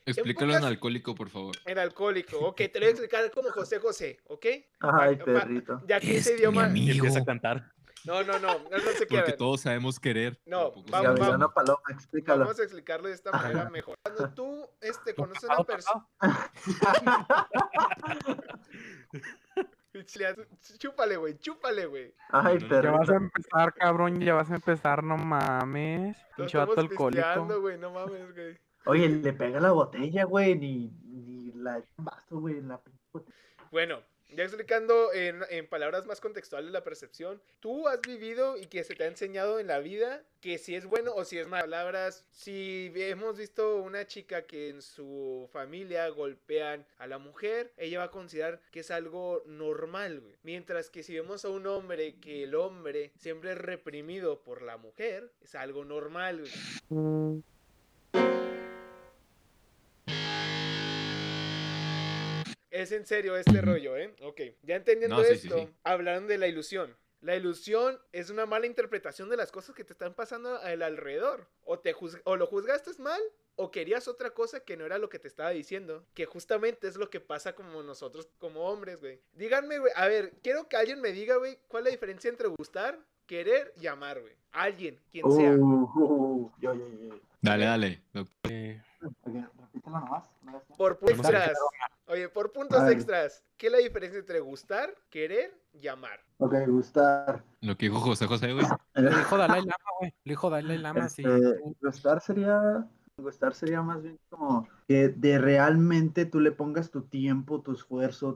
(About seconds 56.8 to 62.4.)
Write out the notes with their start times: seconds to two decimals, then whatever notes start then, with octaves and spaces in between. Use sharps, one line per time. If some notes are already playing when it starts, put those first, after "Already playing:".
56.91 D#3
58.14 F#3 A#3 C4
60.08 D#3 G#4